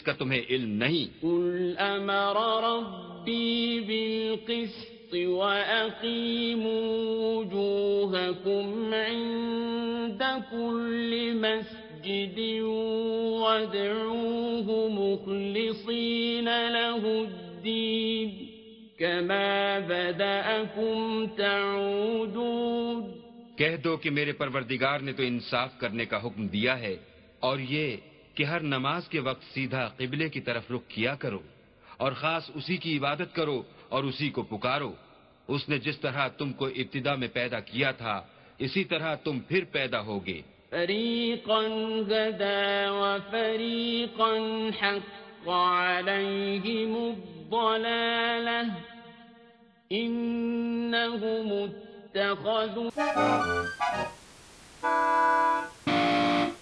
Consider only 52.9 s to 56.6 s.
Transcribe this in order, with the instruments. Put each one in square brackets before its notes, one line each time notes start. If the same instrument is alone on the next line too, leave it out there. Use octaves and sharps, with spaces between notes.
[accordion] D4 D5 D#5 G#5
A#2 G#3 C4 D4 F#5 D#6
F2 D6 F#6
G6
F5 F#5 G#5 B5 D6
D#2 B2 G3 D#5 G#5 A#5
[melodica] D4 E4 B4
[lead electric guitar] D4 F4